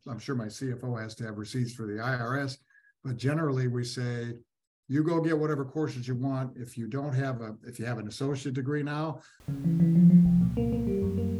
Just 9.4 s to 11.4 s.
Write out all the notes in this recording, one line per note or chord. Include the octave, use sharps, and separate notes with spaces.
C#3
E3
E3
F3
F3
C2
A#2
A#3
A#3
G3
F#2
A#3